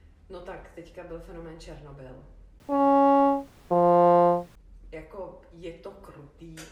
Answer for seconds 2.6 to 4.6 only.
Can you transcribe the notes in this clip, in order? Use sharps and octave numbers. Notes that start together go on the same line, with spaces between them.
C#4
F3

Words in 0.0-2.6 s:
No tak, teďka byl fenomén Černobyl.